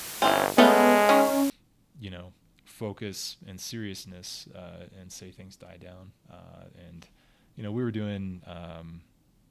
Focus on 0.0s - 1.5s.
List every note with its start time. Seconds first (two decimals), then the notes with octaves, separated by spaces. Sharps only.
0.22 G1 E3 C4 C#4
0.58 G#3 A3 B3 C#4 A4
1.09 D#3 C#4